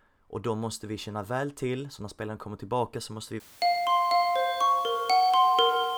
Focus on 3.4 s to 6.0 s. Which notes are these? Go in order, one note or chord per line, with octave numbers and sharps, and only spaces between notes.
F5
C6
F5
C5
C#6
A#4
F#5
C6
A#4